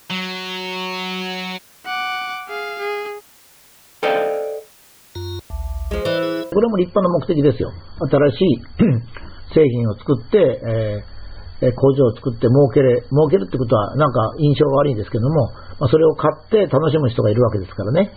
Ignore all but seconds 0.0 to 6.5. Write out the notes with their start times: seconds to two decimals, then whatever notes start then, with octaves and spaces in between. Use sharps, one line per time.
0.11 F#3
1.86 F#5 D6
2.48 G#4 F5
2.79 G#4
4.03 A4 C5 D5 D#5 F5 G5
5.15 F#2 F4 A#5
5.50 A1 D2
5.91 F3 G#3
6.05 E3 C5 D5 D#5
6.23 G#4 E5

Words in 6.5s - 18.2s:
これも立派な目的ですよ。新しい 製品を作って、えー工場を作って儲けれ、儲けるってことはなんか印象が悪いんですけども、まあ、それを買って楽しむ人がいるわけですからね。